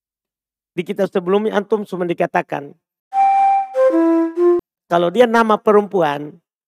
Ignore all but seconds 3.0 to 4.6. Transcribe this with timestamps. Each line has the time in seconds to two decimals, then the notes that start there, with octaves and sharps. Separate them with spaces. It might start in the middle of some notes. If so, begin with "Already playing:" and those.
3.14 G5
3.75 C5
3.92 E4
4.36 F4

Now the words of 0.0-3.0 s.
Di kitab sebelumnya antum cuma dikatakan,